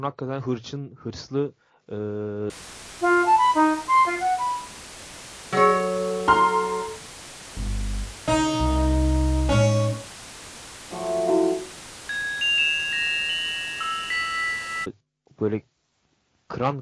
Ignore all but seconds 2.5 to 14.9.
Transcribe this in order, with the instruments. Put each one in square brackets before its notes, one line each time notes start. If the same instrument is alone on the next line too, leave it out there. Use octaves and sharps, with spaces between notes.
[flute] F4
A5
B5
D#4
C6
F4
F#5
B5
[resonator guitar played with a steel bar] F#3 C#5 [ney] G#4
[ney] A4
[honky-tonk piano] A#5 C6 F6
[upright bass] G1
[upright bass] C#3 E4 [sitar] D#4
[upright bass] C2 C3
[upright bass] A2 G#3 [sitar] C#4
[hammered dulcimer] F3 F#3 A3
[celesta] E4 F#4 F5
[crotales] G#6
F7
E7
A#6
F#7
E6
B6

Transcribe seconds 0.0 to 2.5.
hakikaten hırçın, hırslı e,